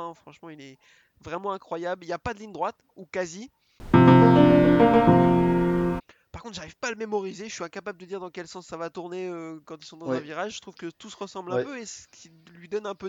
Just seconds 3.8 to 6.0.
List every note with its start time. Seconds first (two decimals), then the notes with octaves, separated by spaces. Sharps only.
3.94 C3 F3
4.07 C3
4.21 A#3
4.36 D4
4.50 D4
4.65 D4
4.80 A#3
4.93 A#3
5.07 C3 F3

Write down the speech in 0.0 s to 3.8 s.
hein. Franchement, il est vraiment incroyable. Il n'y a pas de ligne droite, ou quasi.